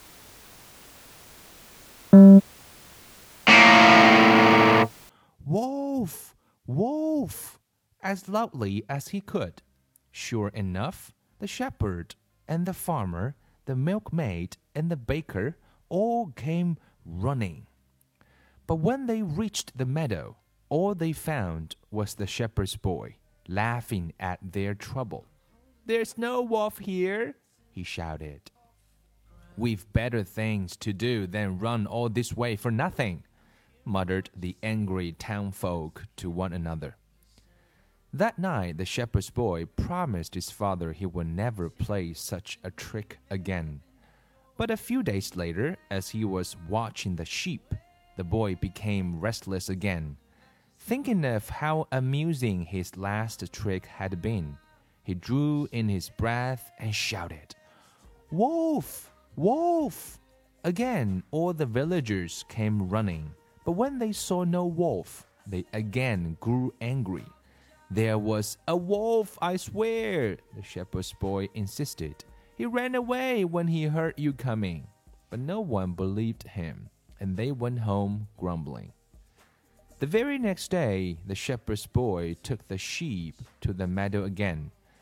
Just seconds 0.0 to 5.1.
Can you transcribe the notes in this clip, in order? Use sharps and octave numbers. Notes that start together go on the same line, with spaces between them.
G3
A2 A#3